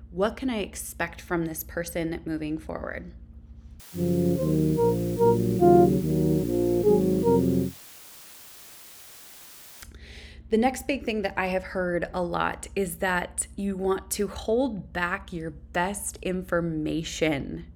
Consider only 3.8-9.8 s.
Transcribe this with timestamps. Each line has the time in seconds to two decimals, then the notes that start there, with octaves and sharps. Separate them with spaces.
3.95 F#2 C#3 F3
4.36 D#2 D#3 F#3 C5
4.77 A#1 A#2 F3 A#4
5.18 A#1 A#2 F#3 A#4
5.59 D#2 C#3 F#3 F4
6.01 D#2 D#3 F#3
6.41 A#1 A#2 F3
6.82 G#1 G#2 F#3 G#4
7.23 F2 C3 F#3 A#4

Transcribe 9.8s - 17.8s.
The next big thing that I have heard a lot is that you want to hold back your best information.